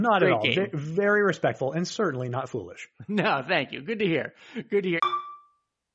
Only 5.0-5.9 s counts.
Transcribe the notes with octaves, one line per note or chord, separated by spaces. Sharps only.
D6